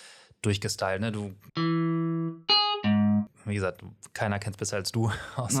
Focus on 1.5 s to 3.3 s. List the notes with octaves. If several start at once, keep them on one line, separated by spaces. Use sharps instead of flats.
E3
G#4
G#2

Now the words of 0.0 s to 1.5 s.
durchgestylt. Ne? Du,